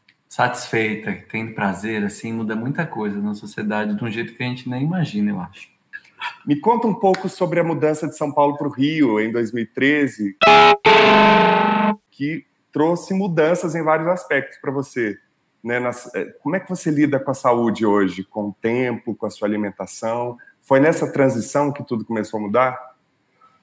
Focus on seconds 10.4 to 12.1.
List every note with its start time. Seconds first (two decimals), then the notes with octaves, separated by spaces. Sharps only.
10.43 G#4 E5
10.86 G#3 A4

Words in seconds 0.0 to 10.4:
satisfeita, tendo prazer, assim, muda muita coisa na sociedade de um jeito que a gente nem imagina, eu acho. Me conta um pouco sobre a mudança de São Paulo para o Rio em 2013,